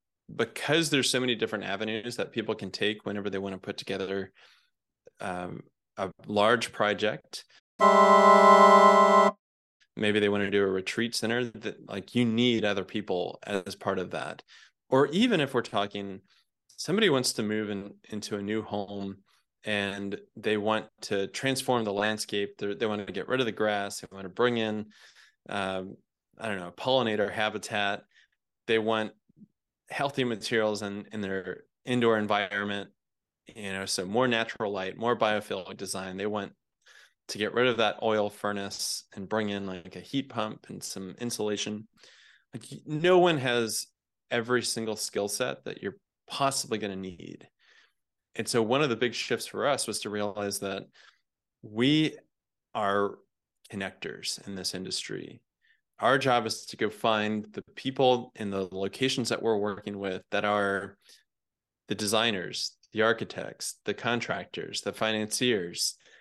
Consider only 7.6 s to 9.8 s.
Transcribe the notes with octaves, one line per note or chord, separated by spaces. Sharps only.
G3 G#3 E5 C6